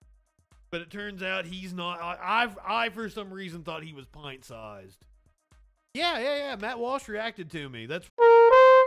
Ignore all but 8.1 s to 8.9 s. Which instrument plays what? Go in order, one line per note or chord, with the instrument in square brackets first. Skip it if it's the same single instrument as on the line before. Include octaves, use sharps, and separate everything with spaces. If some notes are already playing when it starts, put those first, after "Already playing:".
[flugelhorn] A#4
C5